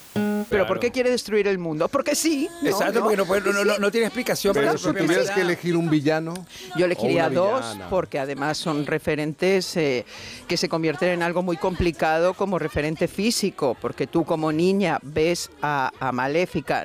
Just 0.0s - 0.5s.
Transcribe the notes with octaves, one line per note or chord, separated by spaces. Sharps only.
G#3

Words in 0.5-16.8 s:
claro. ¿por qué quiere destruir el mundo? Porque sí. ¿no? Exacto, porque no, puede- no, no, no tiene explicación para Pero su si tuvieras que elegir un villano, Yo elegiría dos villana. porque además son referentes eh, que se convierten en algo muy complicado como referente físico, porque tú como niña ves a, a Maléfica,